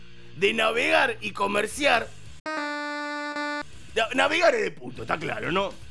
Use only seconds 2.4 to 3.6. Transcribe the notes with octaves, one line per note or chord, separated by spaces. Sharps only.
D#4
D4
D4